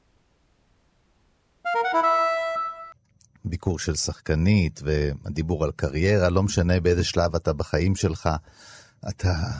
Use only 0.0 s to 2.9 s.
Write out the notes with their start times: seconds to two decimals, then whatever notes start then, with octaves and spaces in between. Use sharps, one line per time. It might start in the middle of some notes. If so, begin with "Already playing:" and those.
1.65 F5
1.75 A#4
1.84 F#5
1.94 E4
2.03 E5